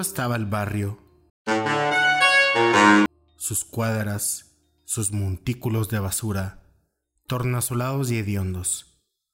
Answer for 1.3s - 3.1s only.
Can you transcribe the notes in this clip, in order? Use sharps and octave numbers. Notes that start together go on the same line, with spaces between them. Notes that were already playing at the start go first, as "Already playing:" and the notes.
A2
D3
F#5
C#5
A#2
G#2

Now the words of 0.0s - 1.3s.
estaba el barrio,